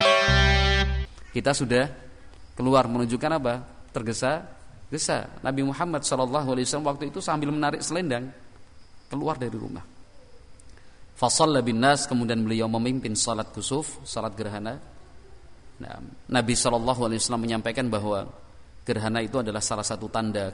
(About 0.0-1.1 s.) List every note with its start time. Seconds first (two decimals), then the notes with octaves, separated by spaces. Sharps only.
0.01 G3 C#5 E5
0.28 C2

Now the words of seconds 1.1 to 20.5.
kita sudah keluar menunjukkan apa? Tergesa-gesa. Nabi Muhammad SAW waktu itu sambil menarik selendang keluar dari rumah. Fasal bin nas kemudian beliau memimpin salat kusuf, salat gerhana. Nah, Nabi SAW menyampaikan bahwa gerhana itu adalah salah satu tanda